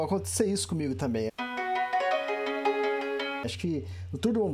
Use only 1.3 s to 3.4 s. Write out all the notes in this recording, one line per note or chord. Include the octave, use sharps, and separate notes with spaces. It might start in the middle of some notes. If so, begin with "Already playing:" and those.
B3
F#4
B3
F#4
C#5
C#4 D#5
G#4
C#4
G#4
C#4
G#4
C#4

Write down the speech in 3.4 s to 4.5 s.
Acho que no Tour do Mont